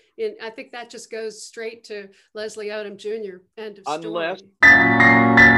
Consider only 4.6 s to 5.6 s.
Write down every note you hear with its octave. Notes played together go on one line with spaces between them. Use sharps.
A#2 F#3 A#3 C#4 F#4 A6 B6
A#6 C7
A6 B6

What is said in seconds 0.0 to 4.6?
In I think that just goes straight to Leslie Odom Jr. End of Unless story.